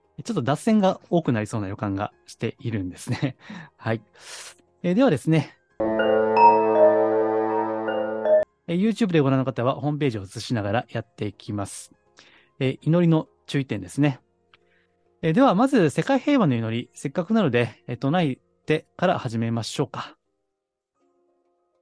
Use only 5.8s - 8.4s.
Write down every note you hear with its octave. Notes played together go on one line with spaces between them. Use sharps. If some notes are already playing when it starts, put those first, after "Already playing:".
Already playing: A2
C5
A#5
D#5
C5
A#5
C5
D#5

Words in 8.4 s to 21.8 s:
えー YouTube でご覧の方はホームページを映しながらやっていきます。えー祈りの注意点ですね。えーでは、まず世界平和の祈り、せっかくなので、えー唱えてから始めましょうか。